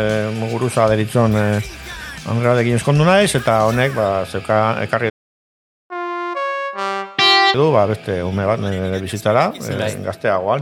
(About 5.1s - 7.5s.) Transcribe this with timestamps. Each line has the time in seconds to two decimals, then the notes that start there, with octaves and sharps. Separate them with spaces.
5.91 F4
6.35 C#5
6.75 G3
7.19 F4 G4